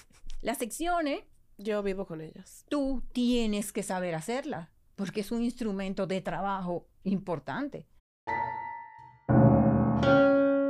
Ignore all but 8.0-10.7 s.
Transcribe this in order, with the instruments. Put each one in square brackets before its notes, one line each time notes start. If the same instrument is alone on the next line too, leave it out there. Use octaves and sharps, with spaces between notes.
[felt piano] A5 A#5 B6
E1 A1 D#2
[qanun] C#4 [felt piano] G5